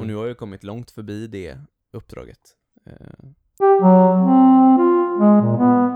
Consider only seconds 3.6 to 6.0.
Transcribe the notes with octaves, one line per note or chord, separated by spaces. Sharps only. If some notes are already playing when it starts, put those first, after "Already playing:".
G4
F#3
C4
F4
G#3
A#2
B3